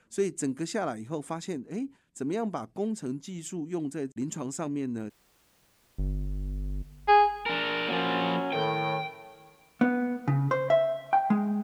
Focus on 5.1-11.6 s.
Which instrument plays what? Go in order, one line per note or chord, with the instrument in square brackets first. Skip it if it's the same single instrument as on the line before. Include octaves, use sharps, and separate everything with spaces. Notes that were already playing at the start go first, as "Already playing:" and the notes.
[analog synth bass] G1
[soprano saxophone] G#4
[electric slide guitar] D4 A#4
[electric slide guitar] F3 A#3 [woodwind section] F#3 C#4
[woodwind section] A2 D#3 [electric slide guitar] G5
[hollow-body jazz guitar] B3
C#3
C5
E5
G5
G#3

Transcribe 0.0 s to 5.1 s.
所以整个下来以后，发现哎，怎么样把工程技术用在临床上面呢？